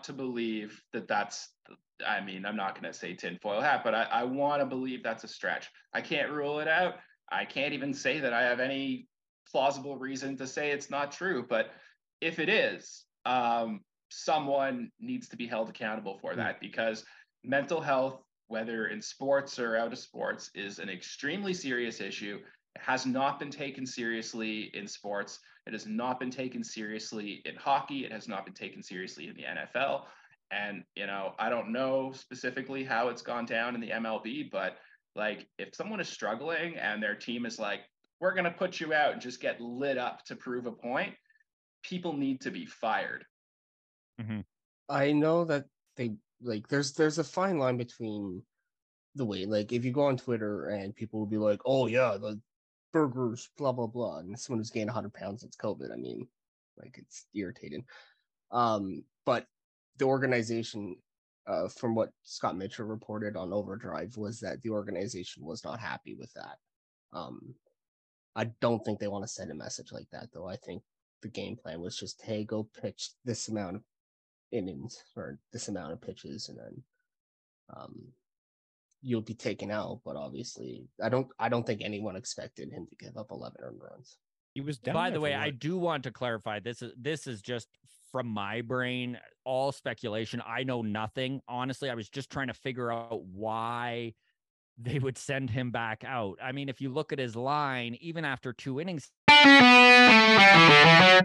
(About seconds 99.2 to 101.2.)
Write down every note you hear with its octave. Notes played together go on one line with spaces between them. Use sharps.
D4
C#4
B3
A3
G3
E3
D3
E3
F#3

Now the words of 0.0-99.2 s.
to believe that that's. I mean, I'm not going to say tinfoil hat, but I, I want to believe that's a stretch. I can't rule it out. I can't even say that I have any plausible reason to say it's not true. But if it is, um, someone needs to be held accountable for hmm. that because mental health, whether in sports or out of sports, is an extremely serious issue. It has not been taken seriously in sports. It has not been taken seriously in hockey. It has not been taken seriously in the NFL. And, you know, I don't know specifically how it's gone down in the MLB, but like if someone is struggling and their team is like, we're going to put you out and just get lit up to prove a point, people need to be fired. Mm-hmm. I know that they like there's there's a fine line between the way like if you go on Twitter and people will be like, oh yeah, the burgers, blah blah blah, and someone who's gained 100 pounds since COVID. I mean, like it's irritating. Um, but the organization, uh, from what Scott Mitchell reported on Overdrive, was that the organization was not happy with that. Um, I don't think they want to send a message like that, though. I think the game plan was just, hey, go pitch this amount of innings or this amount of pitches, and then um, you'll be taken out. But obviously, I don't I don't think anyone expected him to give up 11 earned runs. He was down. By the way, I do want to clarify this is this is just from my brain, all speculation. I know nothing. Honestly, I was just trying to figure out why they would send him back out. I mean, if you look at his line, even after two innings,